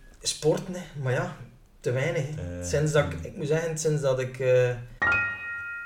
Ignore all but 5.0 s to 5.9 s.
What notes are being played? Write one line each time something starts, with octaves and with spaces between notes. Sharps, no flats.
F6 A#6 D#7